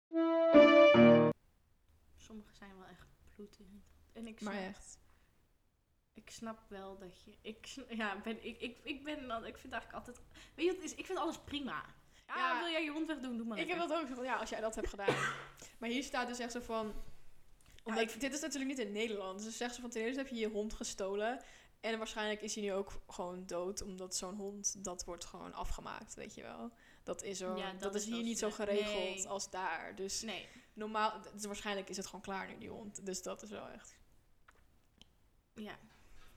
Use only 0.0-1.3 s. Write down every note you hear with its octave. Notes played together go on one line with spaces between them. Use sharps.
E4
D4 D5
A#2 D#3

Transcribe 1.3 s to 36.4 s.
Sommige zijn wel echt bloedirritant. En ik maar snap, echt. ik snap wel dat je... Ik, ja, ben, ik, ik, ik ben dan... Ik vind eigenlijk altijd... Weet je wat is? Ik vind alles prima. Ja, Ja. wil jij je hond wegdoen? Doe maar Ik heb dat ook van, ja, als jij dat hebt gedaan. maar hier staat dus echt zo van... Omdat, ik- Dit is natuurlijk niet in Nederland. Dus zegt ze van, ten eerste heb je je hond gestolen. En waarschijnlijk is hij nu ook gewoon dood. Omdat zo'n hond, dat wordt gewoon afgemaakt, weet je wel. Dat is, Ja, dat, dat is hier niet zo geregeld Nee. als daar. Dus Nee. normaal, dus waarschijnlijk is het gewoon klaar nu, die hond. Dus dat is wel echt... Ja.